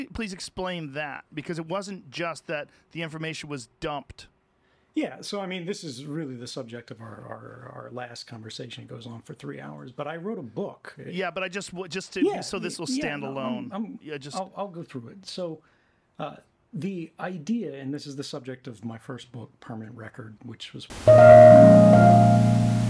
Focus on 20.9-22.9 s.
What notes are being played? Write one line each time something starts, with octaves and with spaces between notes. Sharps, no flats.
A#2 D#5
F5
D#5
F3 G#3 C#4
A#2 F5